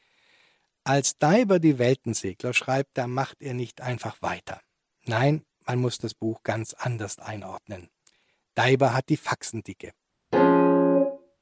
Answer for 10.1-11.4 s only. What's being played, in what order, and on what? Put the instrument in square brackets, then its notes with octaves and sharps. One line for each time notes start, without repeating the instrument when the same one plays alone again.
[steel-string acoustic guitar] F3 G#3 C#4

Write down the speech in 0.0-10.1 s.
Als Daiber die Weltensegler schreibt, da macht er nicht einfach weiter. Nein, man muss das Buch ganz anders einordnen. Daiber hat die Faxendicke.